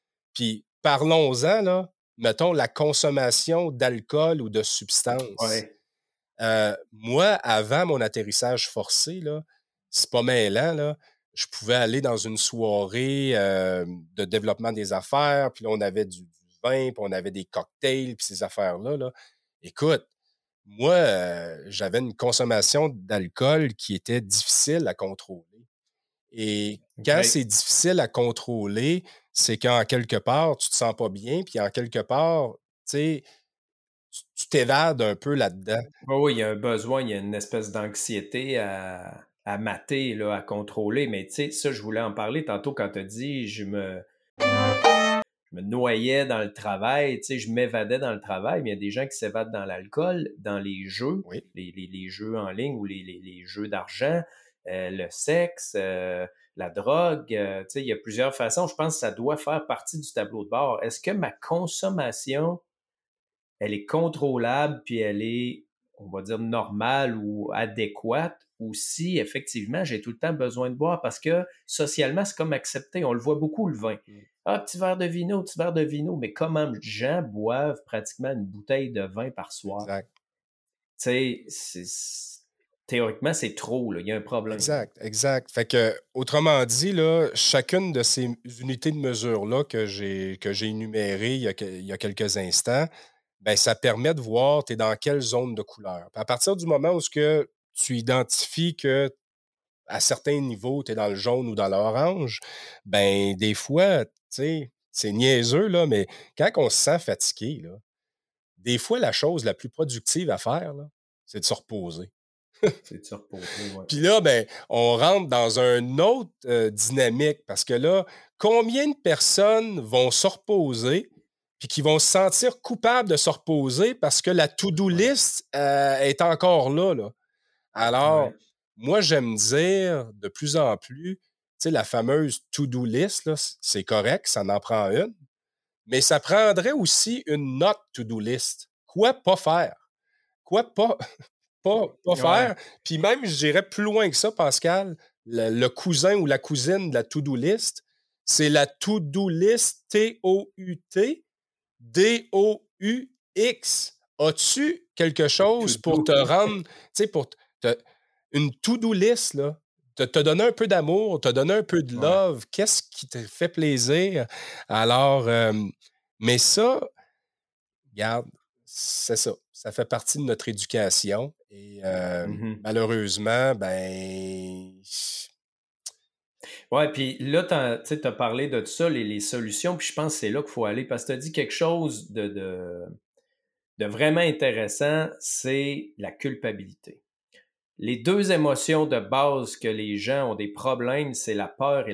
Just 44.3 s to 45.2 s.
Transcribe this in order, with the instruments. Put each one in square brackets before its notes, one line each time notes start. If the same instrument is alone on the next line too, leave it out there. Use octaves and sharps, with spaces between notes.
[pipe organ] G#2 B3 C4 [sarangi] D5
[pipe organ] A3 A4 [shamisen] A#4 G5 G#5 [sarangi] D#5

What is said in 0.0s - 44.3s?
Puis parlons-en, là, mettons, la consommation d'alcool ou de substances. Euh, moi, avant mon atterrissage forcé, là, c'est pas mêlant, là. Je pouvais aller dans une soirée euh, de développement des affaires, puis là, on avait du, vin, puis on avait des cocktails, puis ces affaires-là. Là. Écoute, moi, euh, j'avais une consommation d'alcool qui était difficile à contrôler. Et quand c'est difficile à contrôler, c'est qu'en quelque part, tu te sens pas bien, puis en quelque part, tu sais, tu t'évades un peu là-dedans. oui, il y a un besoin, il y a une espèce d'anxiété à, à mater, là, à contrôler. Mais tu sais, ça, je voulais en parler tantôt quand tu as dit je me,